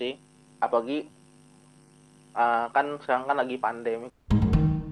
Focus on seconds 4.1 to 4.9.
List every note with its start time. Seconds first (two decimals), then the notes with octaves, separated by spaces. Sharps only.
4.31 G#2
4.42 F#2
4.53 D#3